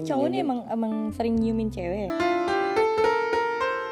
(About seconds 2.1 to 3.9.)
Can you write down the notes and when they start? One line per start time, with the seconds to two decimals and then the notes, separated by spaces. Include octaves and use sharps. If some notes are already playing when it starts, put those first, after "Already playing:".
Already playing: D4 E4
2.20 F4
2.48 G4
2.76 A4
2.98 A4
3.04 A#4
3.33 A#4
3.61 C5